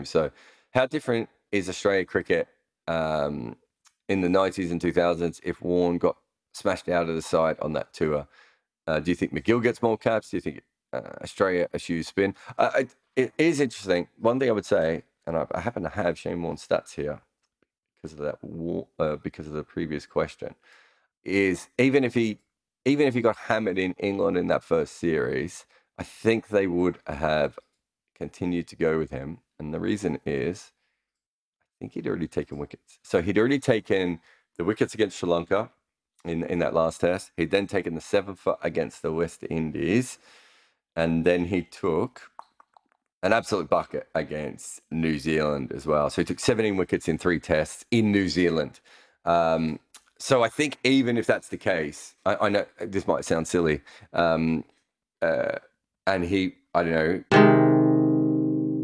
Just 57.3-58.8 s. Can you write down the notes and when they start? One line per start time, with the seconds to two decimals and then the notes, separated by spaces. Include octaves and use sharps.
57.32 C3 D#3 G#3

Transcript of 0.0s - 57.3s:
So, how different is Australia cricket um, in the 90s and 2000s if Warne got smashed out of the side on that tour? Uh, do you think MacGill gets more caps? Do you think uh, Australia eschews spin? Uh, it, it is interesting. One thing I would say and I, I happen to have Shane Warne's stats here because of that uh, because of the previous question, is even if he even if he got hammered in England in that first series, I think they would have continued to go with him, and the reason is, I think he'd already taken wickets. So he'd already taken the wickets against Sri Lanka in in that last test. He'd then taken the seventh against the West Indies, and then he took an absolute bucket against New Zealand as well. So he took 17 wickets in three tests in New Zealand. Um, so I think even if that's the case, I, I know this might sound silly, um, uh, and he, I don't know,